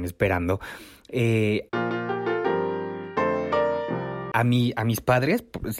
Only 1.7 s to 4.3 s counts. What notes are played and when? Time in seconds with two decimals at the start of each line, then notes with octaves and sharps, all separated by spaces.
1.73 A#2 F3 A#3 F4
1.91 F4
2.09 G4
2.26 F4 A4
2.44 G2 F3 C4 G4 A#4
3.17 F2 D3 A3 C4 A4 C5
3.52 A#4 D5
3.88 C2 C3 F3